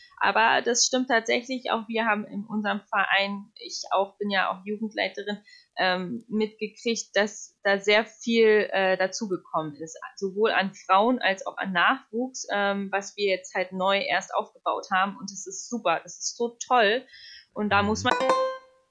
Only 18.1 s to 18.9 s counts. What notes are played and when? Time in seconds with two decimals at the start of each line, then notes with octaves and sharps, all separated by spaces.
18.11 B4
18.20 C4
18.29 C5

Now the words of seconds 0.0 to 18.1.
Aber das stimmt tatsächlich auch. Wir haben in unserem Verein, ich auch bin ja auch Jugendleiterin, ähm, mitgekriegt, dass da sehr viel äh, dazugekommen ist, sowohl an Frauen als auch an Nachwuchs, ähm, was wir jetzt halt neu erst aufgebaut haben. Und es ist super, das ist so toll. Und da muss mhm.